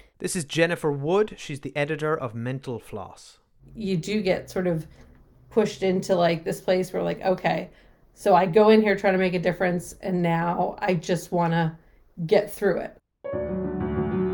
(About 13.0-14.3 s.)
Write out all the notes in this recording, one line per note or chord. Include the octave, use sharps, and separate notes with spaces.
C#5
D2 D5
F#3
D3
D2
D2
F#3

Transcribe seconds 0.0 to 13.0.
This is Jennifer Wood. She's the editor of Mental Floss. You do get sort of pushed into like this place where like, okay, so I go in here trying to make a difference and now I just want to get through it.